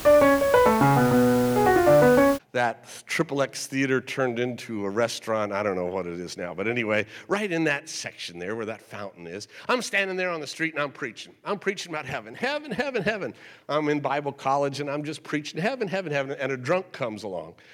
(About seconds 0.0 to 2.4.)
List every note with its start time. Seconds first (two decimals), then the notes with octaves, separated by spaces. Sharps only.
0.05 D4 D5
0.21 C#4 C#5
0.41 C#5
0.54 B4
0.66 A3 A4
0.81 C#3 C#4
0.96 B2 B3
1.11 B2 B3
1.56 G#4
1.66 F#4
1.76 F4
1.86 D3 D4
2.02 B3 B4
2.17 C#4 C#5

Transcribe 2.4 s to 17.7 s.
That triple X theater turned into a restaurant. I don't know what it is now, but anyway, right in that section there where that fountain is, I'm standing there on the street and I'm preaching. I'm preaching about heaven, heaven, heaven, heaven. I'm in Bible college and I'm just preaching heaven, heaven, heaven. And a drunk comes along.